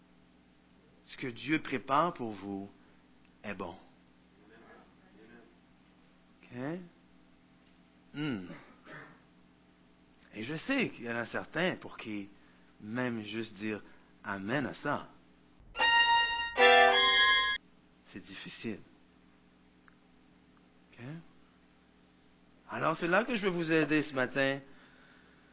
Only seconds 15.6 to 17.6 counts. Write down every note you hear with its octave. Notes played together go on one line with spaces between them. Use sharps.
A#5 F6
B3 G4 E5 F5 A6
C6 G#6 A#6